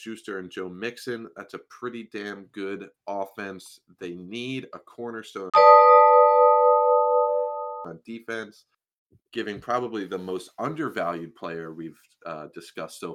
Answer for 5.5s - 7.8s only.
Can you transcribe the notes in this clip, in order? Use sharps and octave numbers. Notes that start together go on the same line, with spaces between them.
B4 D5 A5 D#6